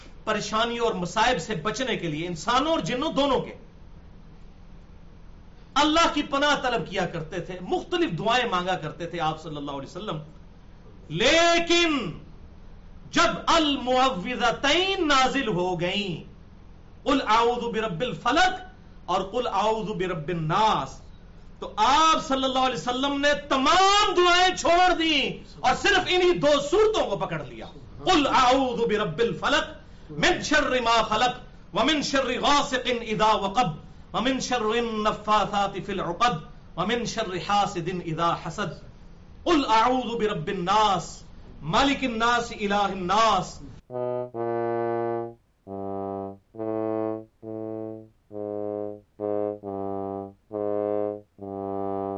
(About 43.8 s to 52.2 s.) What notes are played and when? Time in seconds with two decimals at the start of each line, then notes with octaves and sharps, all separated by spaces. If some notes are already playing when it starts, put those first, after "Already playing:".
43.91 B2
44.35 A#2
45.68 G2
46.56 A2
47.44 A2
48.32 G#2
49.20 G#2
49.64 G2
50.52 G#2
51.40 G2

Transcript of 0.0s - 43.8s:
پریشانی اور مصائب سے بچنے کے لیے، انسانوں اور جنوں دونوں کے اللہ کی پناہ طلب کیا کرتے تھے، مختلف دعائیں مانگا کرتے تھے آپ صلی اللہ علیہ وسلم۔ لیکن جب المعوذتین نازل ہو گئیں، قل اعوذ برب الفلق اور قل اعوذ برب الناس، تو آپ صلی اللہ علیہ وسلم نے تمام دعائیں چھوڑ دی اور صرف انہی دو صورتوں کو پکڑ لیا۔ قل اعوذ برب الفلق، من شر ما خلق، ومن شر غاسق اذا وقب۔ ومن شر النفاثات في العقد ومن شر حاسد اذا حسد. قل اعوذ برب الناس مالک الناس الہ الناس،